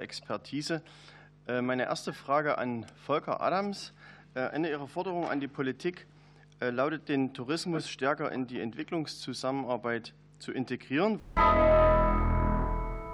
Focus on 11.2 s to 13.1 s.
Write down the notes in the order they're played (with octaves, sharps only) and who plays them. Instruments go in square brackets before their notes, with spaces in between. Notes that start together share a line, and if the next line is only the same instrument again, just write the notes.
[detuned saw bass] E1 [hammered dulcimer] E4 A4 D#5